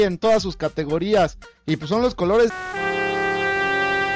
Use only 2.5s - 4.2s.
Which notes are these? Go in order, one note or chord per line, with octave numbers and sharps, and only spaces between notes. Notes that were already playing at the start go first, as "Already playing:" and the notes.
Already playing: F#4
G#2 F3 G4
F#2 C#3 F3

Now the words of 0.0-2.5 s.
en todas sus categorías. Y pues son los colores